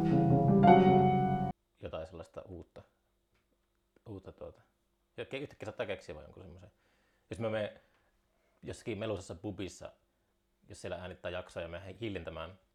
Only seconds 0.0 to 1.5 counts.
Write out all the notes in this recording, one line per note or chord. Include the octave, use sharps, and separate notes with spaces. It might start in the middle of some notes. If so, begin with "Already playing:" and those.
Already playing: E3 G3 F#5
C#3
C#3
G3
F5
F#3 F#5
C#3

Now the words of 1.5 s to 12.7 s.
jotain sellaista uutta. uutta tuota. Ja yhtäkkiä saattaa keksiä vaan jonkun semmoisen. Jos mä menen jossakin melusassa pubissa, jos siellä äänittää jaksoja ja mä hillintämään